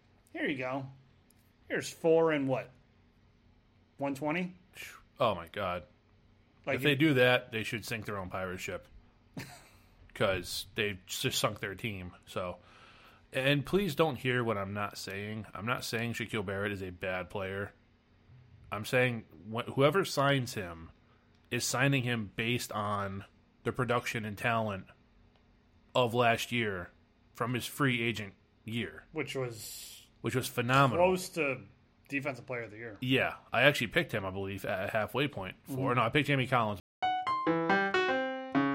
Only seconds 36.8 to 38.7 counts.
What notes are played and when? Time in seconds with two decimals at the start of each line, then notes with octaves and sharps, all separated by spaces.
37.02 F#5
37.27 C6
37.47 E3
37.69 G3
37.94 F#4
38.08 C4
38.55 C#3